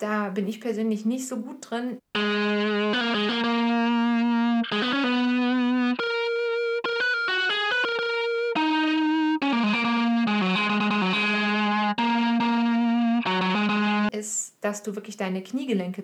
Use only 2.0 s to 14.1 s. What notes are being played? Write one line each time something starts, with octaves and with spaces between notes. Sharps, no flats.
G#3
B3
A#3
G#3
A#3
A#3
G#3
B3
C#4
B3
A#4
A#4
B4
A#4
F#4
G#4
B4
A#4
A#4
D#4
C#4
A#3
G#3
A#3
A#3
G#3
F#3
G#3
G#3
G#3
G#3
F#3
G#3
A#3
A#3
F#3
F#3
G#3
G#3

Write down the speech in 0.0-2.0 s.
da bin ich persönlich nicht so gut drin,